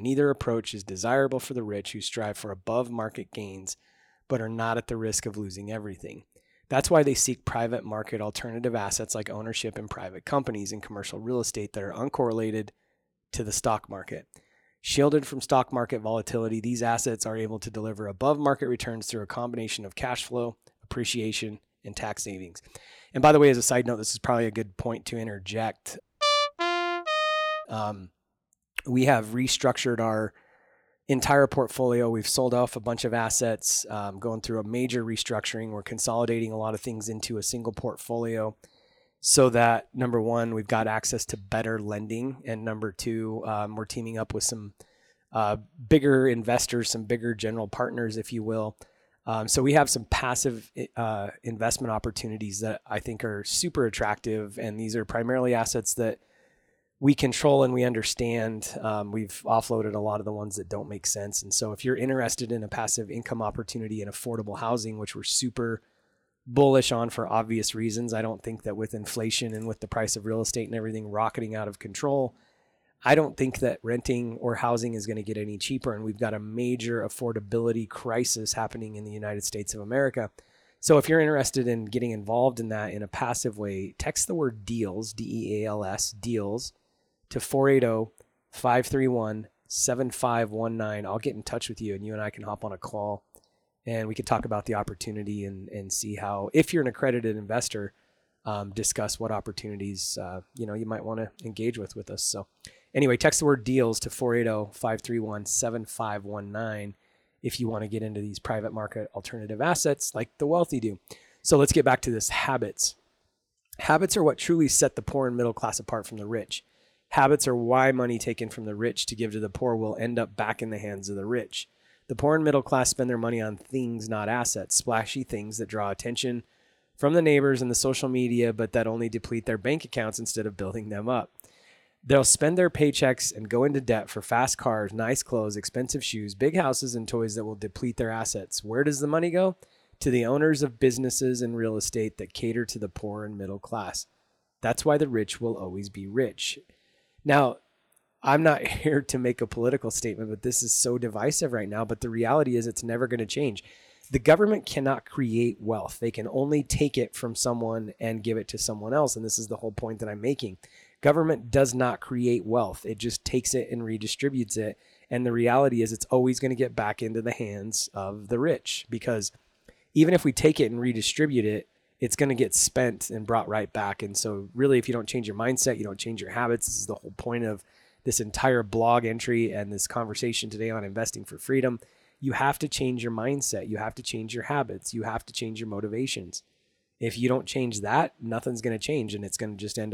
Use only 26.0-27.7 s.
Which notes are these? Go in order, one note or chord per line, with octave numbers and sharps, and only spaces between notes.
D5
F4
D#5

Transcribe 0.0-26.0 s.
Neither approach is desirable for the rich who strive for above market gains but are not at the risk of losing everything. That's why they seek private market alternative assets like ownership in private companies and commercial real estate that are uncorrelated to the stock market. Shielded from stock market volatility, these assets are able to deliver above market returns through a combination of cash flow, appreciation, and tax savings. And by the way, as a side note, this is probably a good point to interject.